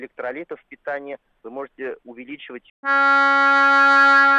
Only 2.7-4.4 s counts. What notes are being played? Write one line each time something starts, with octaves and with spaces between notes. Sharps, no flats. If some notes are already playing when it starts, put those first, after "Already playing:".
C#4